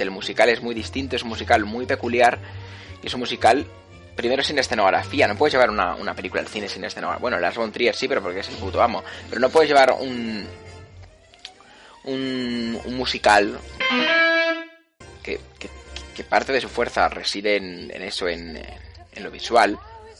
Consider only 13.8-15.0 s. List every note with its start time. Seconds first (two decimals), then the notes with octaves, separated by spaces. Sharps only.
13.81 C5
13.90 B3
13.99 D#4
14.08 E4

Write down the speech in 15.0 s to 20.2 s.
que, parte de su fuerza reside en, eso, en, en lo visual